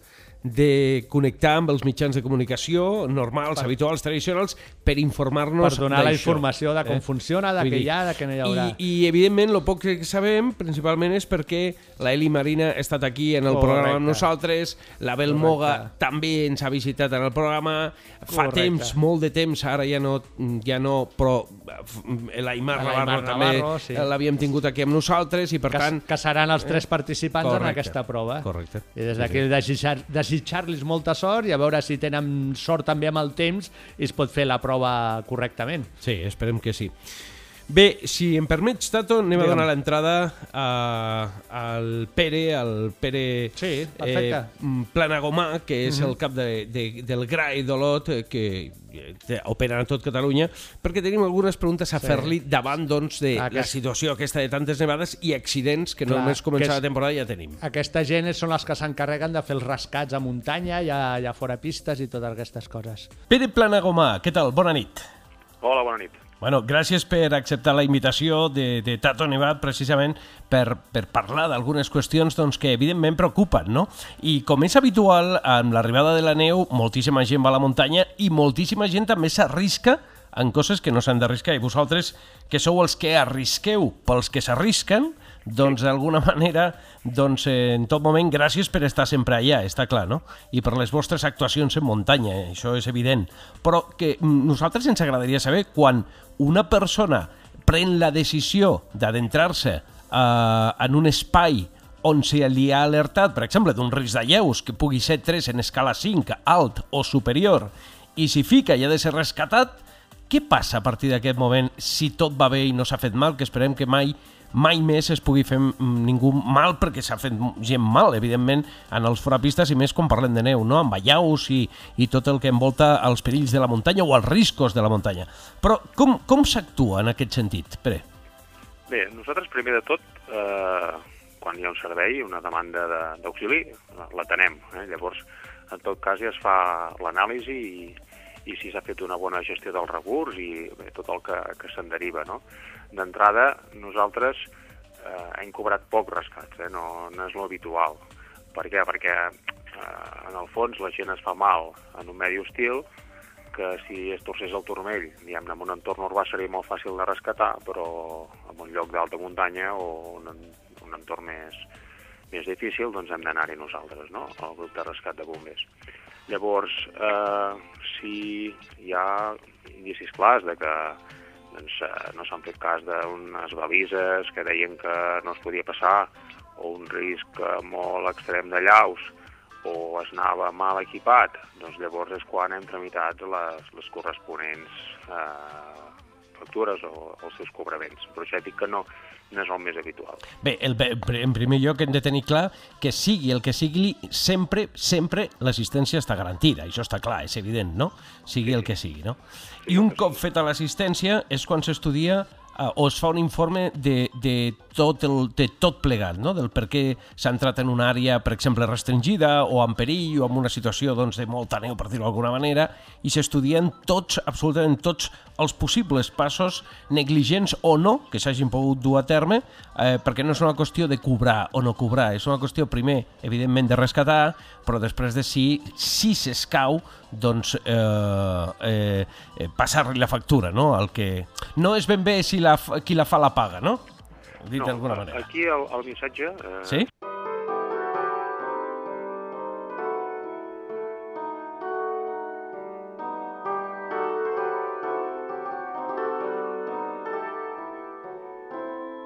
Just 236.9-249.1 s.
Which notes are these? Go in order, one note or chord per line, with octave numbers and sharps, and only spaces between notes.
G3 B4 D#5
A4 C5
B3 E4 G4
F#4 A4
F#3 G4 B4
C4 D#4
G3
C4 D#4
B4
A3 F#4 A4
E4
A3
D#4
A3 F#4
D#4
G3
B3 D#4
G3 G4
D#4 F#4 A4
C5
F#3 G4 B4
C4 E4 F#4 A4
F#3 G4
G4
F#4
C4 D#4
G4
F#4 A4
G3
B3 D#4
A4
A3 G4
E4
F#3
C4 E4